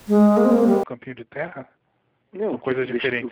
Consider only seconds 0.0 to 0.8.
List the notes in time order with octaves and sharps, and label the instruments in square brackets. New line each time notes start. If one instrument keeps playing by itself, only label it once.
[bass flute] G#3
A#3
C4
A#3
G3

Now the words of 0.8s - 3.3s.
campinho de terra? Não, coisas diferentes.